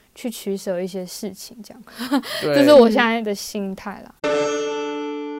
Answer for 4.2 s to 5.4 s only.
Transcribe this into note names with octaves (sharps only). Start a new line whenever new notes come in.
D4 A4